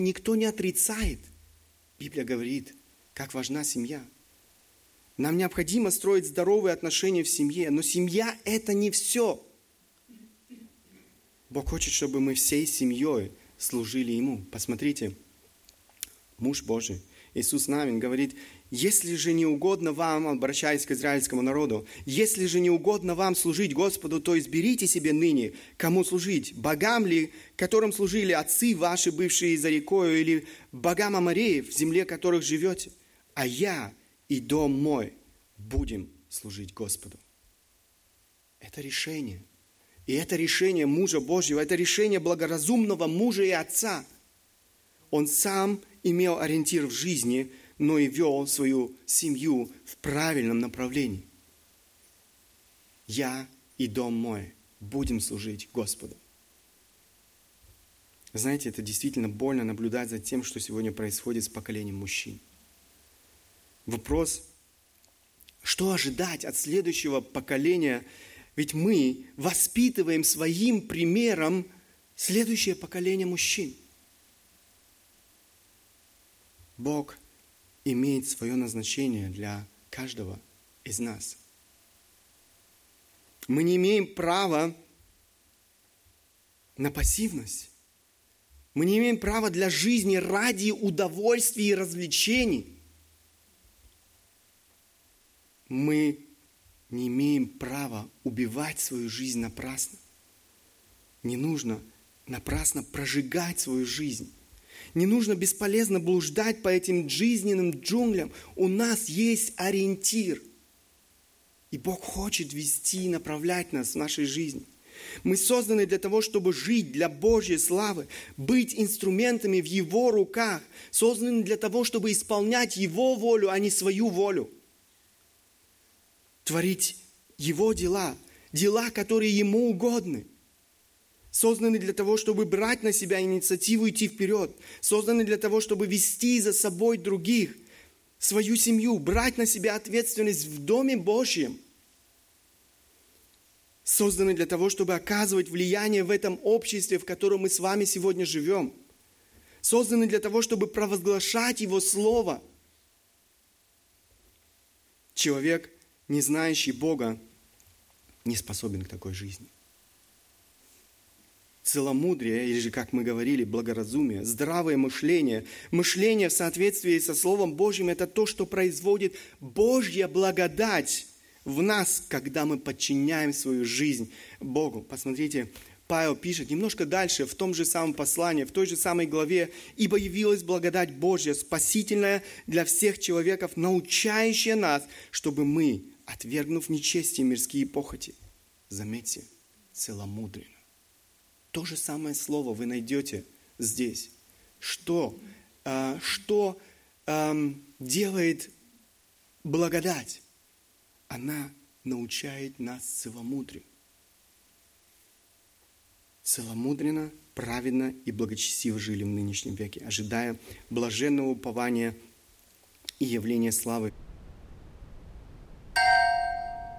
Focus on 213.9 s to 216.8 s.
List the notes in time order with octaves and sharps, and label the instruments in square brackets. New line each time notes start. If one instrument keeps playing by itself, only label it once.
[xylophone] F5 F#5 A#5 G6 A#6